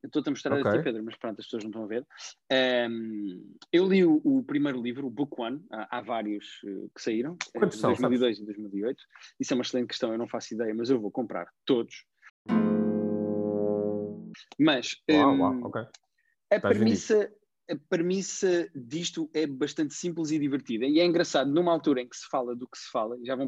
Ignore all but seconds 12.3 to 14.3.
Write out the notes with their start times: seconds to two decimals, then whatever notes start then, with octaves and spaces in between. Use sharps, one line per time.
12.49 G#2 F3 A3 B3